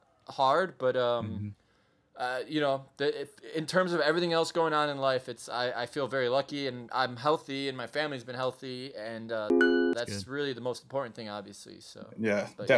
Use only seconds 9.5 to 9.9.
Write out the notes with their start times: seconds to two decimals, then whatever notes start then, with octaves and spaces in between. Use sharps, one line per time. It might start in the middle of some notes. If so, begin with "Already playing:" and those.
Already playing: C4 F4 G#4
9.61 F#6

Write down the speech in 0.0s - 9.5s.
hard but um uh, you know, the, if, in terms of everything else going on in life, it's I, I feel very lucky and I'm healthy and my family's been healthy and uh,